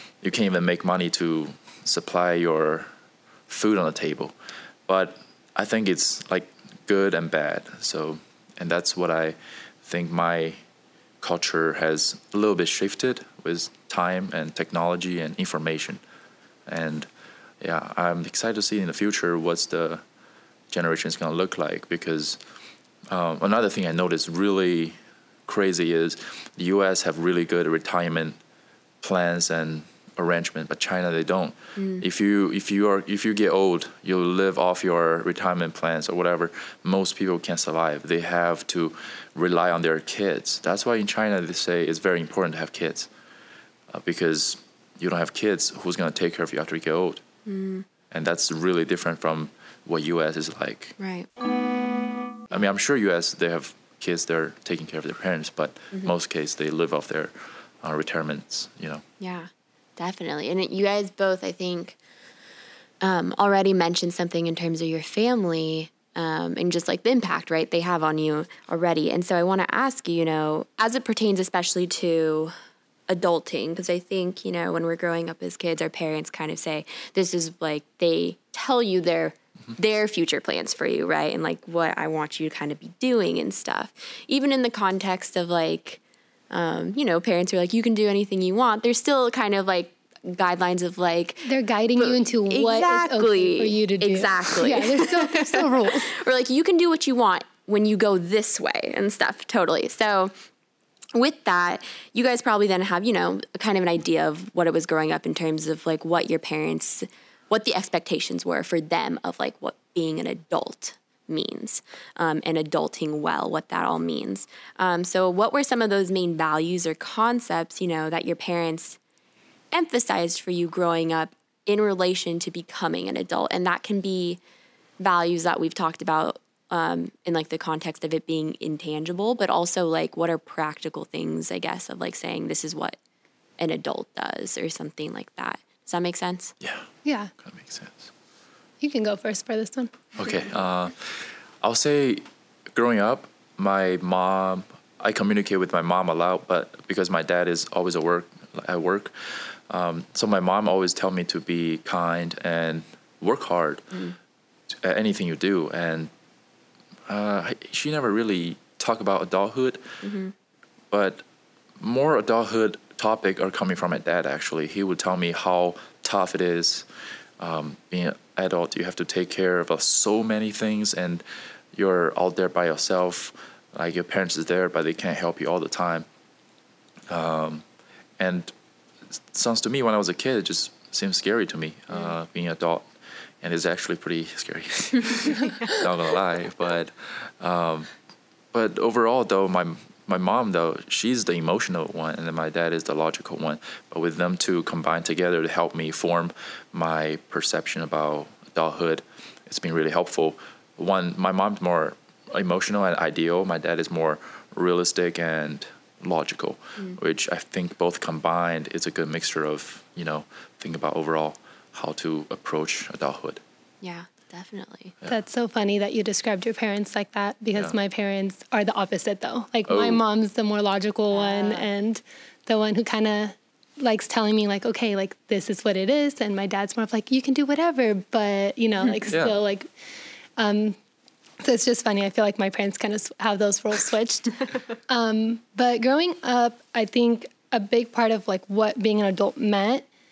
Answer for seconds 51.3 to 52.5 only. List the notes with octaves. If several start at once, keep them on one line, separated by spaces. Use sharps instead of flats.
A3 B3 D6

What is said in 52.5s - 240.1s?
I mean, I'm sure U.S. they have kids they're taking care of their parents, but mm-hmm. most cases they live off their uh, retirements. You know. Yeah, definitely. And you guys both, I think, um, already mentioned something in terms of your family. Um, and just like the impact, right, they have on you already. And so I want to ask you, you know, as it pertains especially to adulting, because I think, you know, when we're growing up as kids, our parents kind of say, this is like, they tell you their their future plans for you, right? And like what I want you to kind of be doing and stuff. Even in the context of like, um, you know, parents are like, you can do anything you want. There's still kind of like guidelines of like they're guiding you into what exactly, is okay for you to do. Exactly. yeah, there's still, there's still rules. or like you can do what you want when you go this way and stuff. Totally. So with that, you guys probably then have, you know, kind of an idea of what it was growing up in terms of like what your parents what the expectations were for them of like what being an adult means um, and adulting well, what that all means. Um, so, what were some of those main values or concepts, you know, that your parents emphasized for you growing up in relation to becoming an adult? And that can be values that we've talked about um, in like the context of it being intangible, but also like what are practical things, I guess, of like saying this is what an adult does or something like that. Does that make sense? Yeah. Yeah. Kind of makes sense. You can go first for this one. Okay. Uh, I'll say growing up, my mom, I communicate with my mom a lot, but because my dad is always at work, at work, um, so my mom always tell me to be kind and work hard mm. at anything you do. And uh, she never really talk about adulthood, mm-hmm. but more adulthood topic are coming from my dad. Actually, he would tell me how tough it is um, being an adult. You have to take care of uh, so many things, and you're out there by yourself. Like your parents is there, but they can't help you all the time. Um, and sounds to me when I was a kid, it just seemed scary to me uh, mm. being an adult, and it's actually pretty scary. Not gonna lie, but um, but overall though my my mom though she's the emotional one and then my dad is the logical one. But with them two combined together to help me form my perception about adulthood it's been really helpful. One my mom's more emotional and ideal. My dad is more realistic and logical mm. which i think both combined is a good mixture of you know think about overall how to approach adulthood. Yeah Definitely. Yeah. That's so funny that you described your parents like that because yeah. my parents are the opposite though. Like oh. my mom's the more logical one and the one who kind of likes telling me like okay like this is what it is and my dad's more of like you can do whatever but you know like yeah. still like um so it's just funny i feel like my parents kind of have those roles switched um but growing up i think a big part of like what being an adult meant